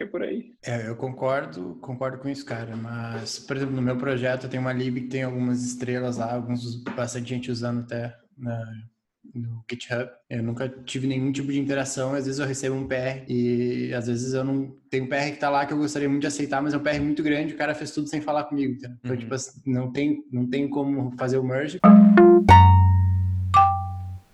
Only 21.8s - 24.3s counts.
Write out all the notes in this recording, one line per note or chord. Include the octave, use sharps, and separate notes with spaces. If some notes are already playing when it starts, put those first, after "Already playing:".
F#3 G#3
F4
F#2 F#5 A#5
G5 D6